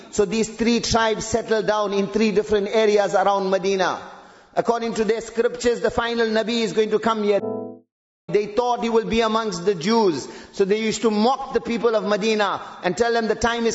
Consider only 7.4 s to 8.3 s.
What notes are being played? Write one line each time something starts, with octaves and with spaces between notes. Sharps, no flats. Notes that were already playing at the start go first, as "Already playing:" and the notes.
Already playing: A2 G#3 B3 E4 A4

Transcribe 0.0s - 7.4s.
So these three tribes settled down in three different areas around Medina. According to their scriptures, the final Nabi is going to come here.